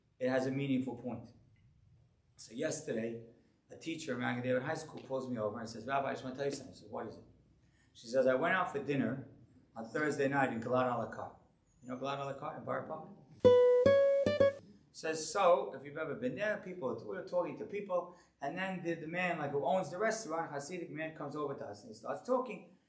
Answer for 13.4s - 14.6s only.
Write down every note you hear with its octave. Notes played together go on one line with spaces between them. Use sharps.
B4
C#5
D5
C#5